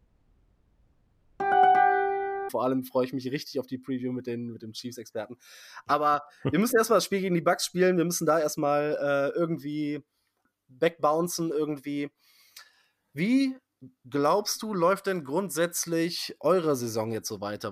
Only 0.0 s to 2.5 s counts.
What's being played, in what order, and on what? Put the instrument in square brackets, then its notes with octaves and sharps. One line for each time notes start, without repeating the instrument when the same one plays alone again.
[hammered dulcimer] G4
F#5
F#5
G4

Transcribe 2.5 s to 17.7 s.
Vor allem freue ich mich richtig auf die Preview mit den, mit dem Chiefs-Experten. Aber wir müssen erstmal das Spiel gegen die Bucks spielen. Wir müssen da erstmal äh, irgendwie backbouncen, irgendwie. Wie glaubst du, läuft denn grundsätzlich eure Saison jetzt so weiter?